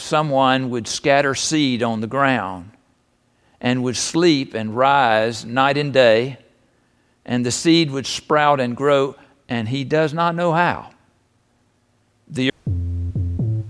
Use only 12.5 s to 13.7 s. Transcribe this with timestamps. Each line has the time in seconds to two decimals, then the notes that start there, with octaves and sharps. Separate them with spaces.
12.67 F2
13.15 F2
13.39 A2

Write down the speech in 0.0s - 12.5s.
someone would scatter seed on the ground and would sleep and rise night and day, and the seed would sprout and grow, and he does not know how. The